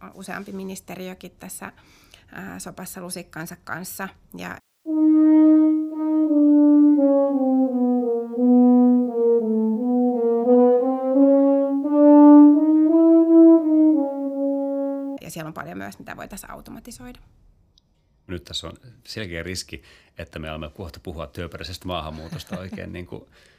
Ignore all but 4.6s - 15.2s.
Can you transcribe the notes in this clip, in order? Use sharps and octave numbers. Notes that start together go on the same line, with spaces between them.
D#4
D#4
D4
C#4
C4
B3
A#3
B3
A#3
A3
B3
A#3
B3
C4
C#4
D4
D#4
E4
E4
D#4
C#4
C#4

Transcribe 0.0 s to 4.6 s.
on useampi ministeriökin tässä sopassa lusikkansa kanssa ja,